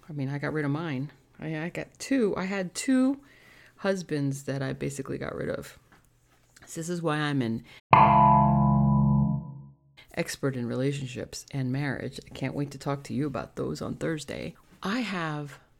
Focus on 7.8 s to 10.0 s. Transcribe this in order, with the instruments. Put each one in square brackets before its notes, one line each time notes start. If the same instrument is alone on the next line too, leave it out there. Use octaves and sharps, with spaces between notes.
[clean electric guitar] C#2 E3 E5 F5 A5 B5